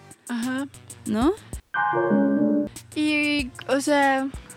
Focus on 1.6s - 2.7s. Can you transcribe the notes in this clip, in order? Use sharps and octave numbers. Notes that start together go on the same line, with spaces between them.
G#5 A#5 C6 D6 F#6 G6
F4 A#4 C#5
G#3 C#4
A3 D4